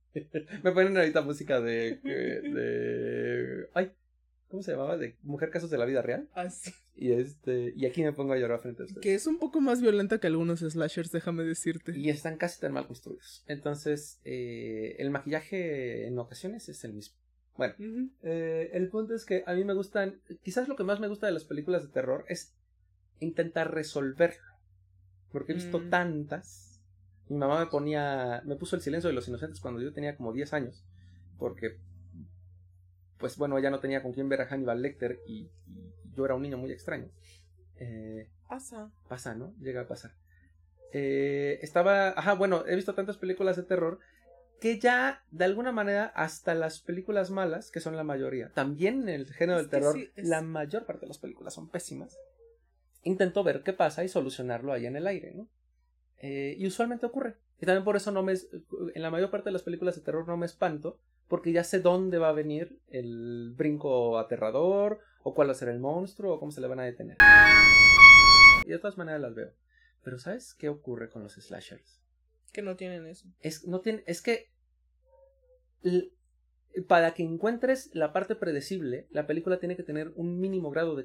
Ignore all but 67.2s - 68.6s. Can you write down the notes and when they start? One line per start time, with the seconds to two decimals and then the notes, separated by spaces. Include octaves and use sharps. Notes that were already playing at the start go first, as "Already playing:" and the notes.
Already playing: G#3 D#4 F#4 G#5
67.45 C#6
67.98 C#6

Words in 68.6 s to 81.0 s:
Y de todas maneras las veo. Pero ¿sabes qué ocurre con los slashers? Que no tienen eso. Es, no tiene, es que para que encuentres la parte predecible, la película tiene que tener un mínimo grado de